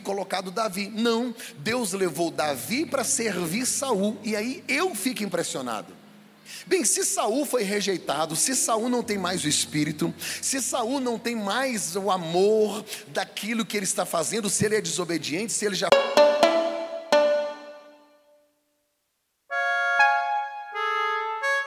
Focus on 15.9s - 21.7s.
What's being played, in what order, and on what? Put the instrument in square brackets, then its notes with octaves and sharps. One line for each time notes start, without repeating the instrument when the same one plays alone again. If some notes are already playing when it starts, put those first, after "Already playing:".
[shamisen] C#5
D4
E4
D4
[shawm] C#5 [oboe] F5
[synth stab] G#5
[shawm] G#4 [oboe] A4
[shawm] C#5